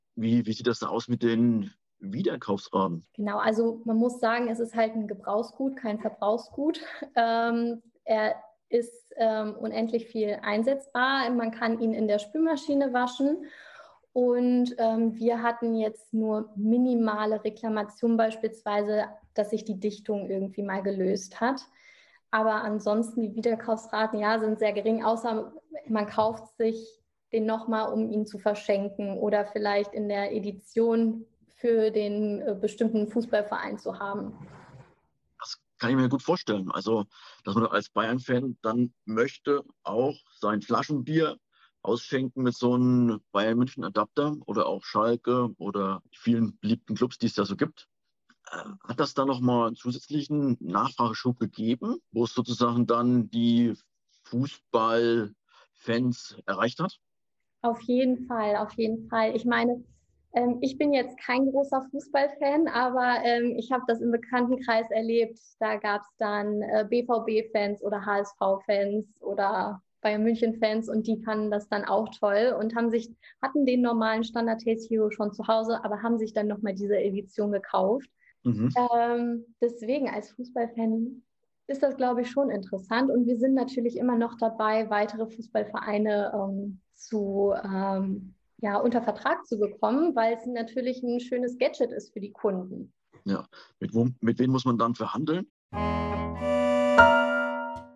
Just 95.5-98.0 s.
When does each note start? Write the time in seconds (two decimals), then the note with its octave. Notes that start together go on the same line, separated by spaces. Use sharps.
95.73 E2 G#3
96.38 B3 D5
96.97 E5 A#5 F6